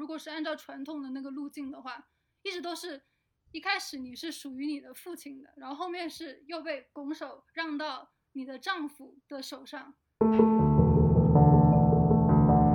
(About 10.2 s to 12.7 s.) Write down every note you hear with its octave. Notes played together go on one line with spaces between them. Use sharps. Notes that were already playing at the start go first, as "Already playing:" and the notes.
A3
A3
D2
E1
A3
E1
D3
A3
D3
A3
A3
D2
D3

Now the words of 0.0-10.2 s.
如果是按照传统的那个路径的话，一直都是。一开始你是属于你的父亲的，然后后面是又被拱手让到你的丈夫的手上，